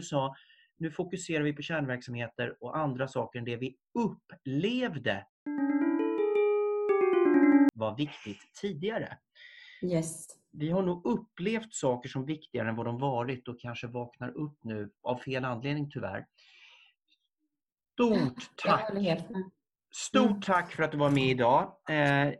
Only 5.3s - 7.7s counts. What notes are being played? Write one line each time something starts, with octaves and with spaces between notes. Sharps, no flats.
D4
C#4
D4
E4
A4
G#4
G#4
G4
F#4
F4
D4
C#4
D4
C#4